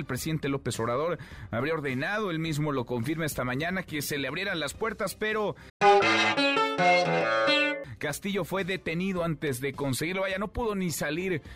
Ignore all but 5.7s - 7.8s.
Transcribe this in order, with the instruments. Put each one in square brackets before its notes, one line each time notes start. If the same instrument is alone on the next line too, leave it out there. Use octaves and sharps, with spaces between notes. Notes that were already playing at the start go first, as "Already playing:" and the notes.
[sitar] G3
G#2
C#4
A4
F3
E2
A2
D4